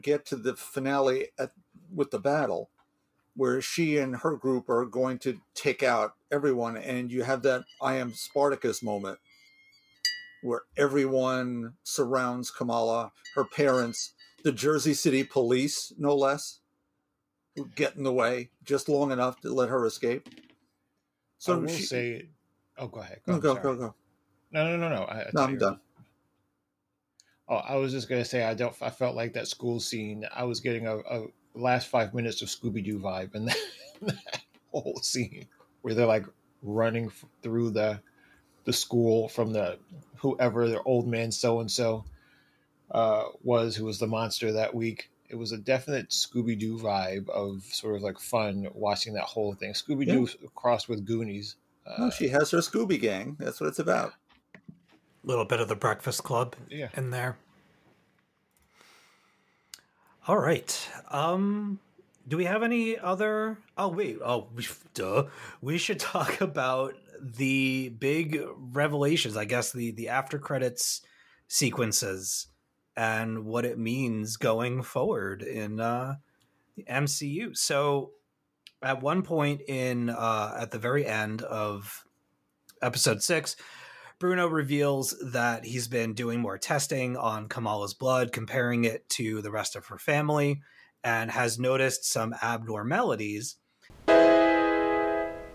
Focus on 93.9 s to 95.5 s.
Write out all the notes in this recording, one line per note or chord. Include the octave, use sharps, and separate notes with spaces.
E4 G#4 B4 C5 D#5 E5